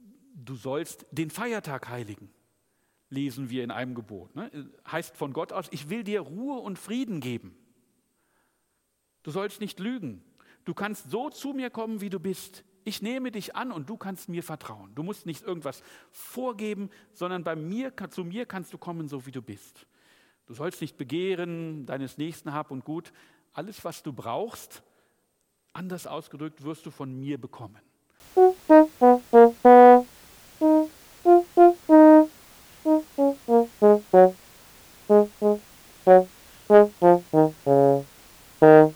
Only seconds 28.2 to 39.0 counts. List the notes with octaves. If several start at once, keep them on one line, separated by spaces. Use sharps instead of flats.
F#4
D#4
B3
A#3
B3
D#4
F4
F4
D#4
D#4
C#4
A#3
G#3
F#3
G#3
G#3
F#3
G#3
F3
D#3
C#3
D#3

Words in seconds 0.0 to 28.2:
du sollst den Feiertag heiligen, lesen wir in einem Gebot. Ne? Heißt von Gott aus, ich will dir Ruhe und Frieden geben. Du sollst nicht lügen. Du kannst so zu mir kommen, wie du bist. Ich nehme dich an und du kannst mir vertrauen. Du musst nicht irgendwas vorgeben, sondern bei mir, zu mir kannst du kommen, so wie du bist. Du sollst nicht begehren, deines Nächsten Hab und Gut. Alles, was du brauchst, anders ausgedrückt, wirst du von mir bekommen.